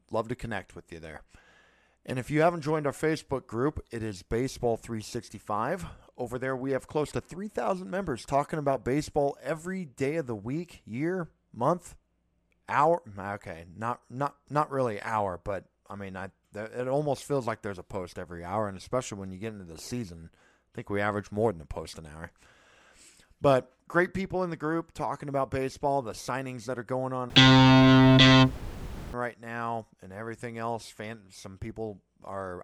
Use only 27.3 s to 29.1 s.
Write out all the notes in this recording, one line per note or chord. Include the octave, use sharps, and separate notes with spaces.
C3
C3